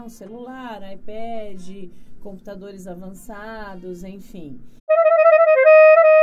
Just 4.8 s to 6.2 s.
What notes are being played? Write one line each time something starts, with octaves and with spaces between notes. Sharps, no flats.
D#5
E5
D#5
E5
D#5
E5
D#5
E5
D#5
C5
D#5
E5
D#5